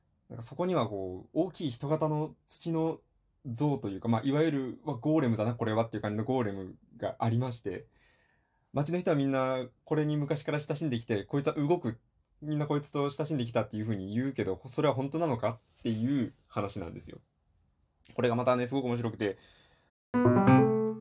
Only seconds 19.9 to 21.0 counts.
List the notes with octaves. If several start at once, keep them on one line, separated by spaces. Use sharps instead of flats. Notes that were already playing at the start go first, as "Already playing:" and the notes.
B3
B2
G3
C3
A3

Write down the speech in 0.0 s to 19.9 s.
なんかそこにはこう、大きい人型の土の像というか、まあ、いわゆる、わゴーレムだな、これはっていう感じのゴーレムがありまして、街の人はみんな、これに昔から親しんできて、こいつは動くみんなこいつと親しんできたっていう風に言うけど、それは本当なのかっていう話なんですよ。これがまたね、すごく面白くて、